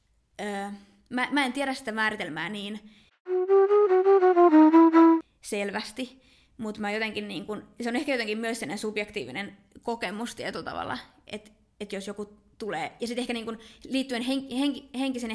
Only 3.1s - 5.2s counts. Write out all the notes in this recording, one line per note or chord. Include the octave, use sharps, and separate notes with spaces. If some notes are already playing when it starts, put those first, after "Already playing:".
F#4
G4
G#4
F#4
G4
F#4
F4
D#4
E4
E4